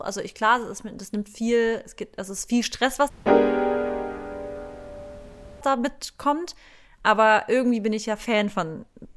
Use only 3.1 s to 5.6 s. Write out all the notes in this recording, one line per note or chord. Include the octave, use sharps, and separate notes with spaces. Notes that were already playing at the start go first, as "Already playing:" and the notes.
G#3 B3 D4 G4 G#4 A#4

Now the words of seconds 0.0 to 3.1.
Also ich klar, das, das nimmt viel, es gibt, also es ist viel Stress, was